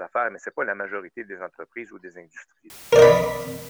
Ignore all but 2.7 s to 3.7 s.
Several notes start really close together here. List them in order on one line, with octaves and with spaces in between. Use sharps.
A#4 D5 D#5 B5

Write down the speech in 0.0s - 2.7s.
affaires, mais ce n'est pas la majorité des entreprises ou des industries.